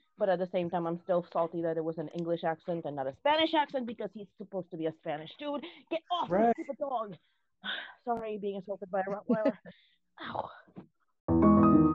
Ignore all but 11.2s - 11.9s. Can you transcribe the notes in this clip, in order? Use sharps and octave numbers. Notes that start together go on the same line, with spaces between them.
E2
G#3 C#6
E2
D#6
D#3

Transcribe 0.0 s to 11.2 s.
but at the same time, I'm still salty that it was an English accent and not a Spanish accent because he's supposed to be a Spanish dude. Get off Right. me, dog! Sorry, being assaulted by a Rottweiler. Ow.